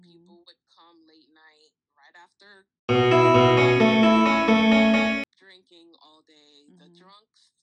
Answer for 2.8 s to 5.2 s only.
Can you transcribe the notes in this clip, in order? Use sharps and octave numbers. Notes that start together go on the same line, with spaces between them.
B2
E4
B2
C#4
A3
E4
C#4
A3
C#4
C#4